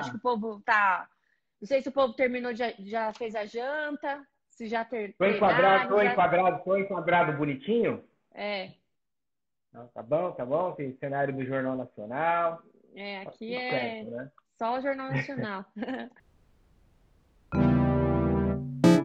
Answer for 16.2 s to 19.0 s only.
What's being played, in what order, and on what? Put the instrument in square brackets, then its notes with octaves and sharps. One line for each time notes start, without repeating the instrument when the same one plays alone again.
[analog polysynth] D#2 E3 G3 [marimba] C#3 B3
[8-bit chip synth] F3 [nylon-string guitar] D4 E4 G#4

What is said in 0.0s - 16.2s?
Acho que o povo tá não sei se o povo terminou, já, já fez a janta, se já ter. Tô enquadrado, tô já... enquadrado, tô enquadrado bonitinho? É. Não, tá bom, tá bom. Tem cenário do Jornal Nacional. É, tá aqui é né? só o Jornal Nacional.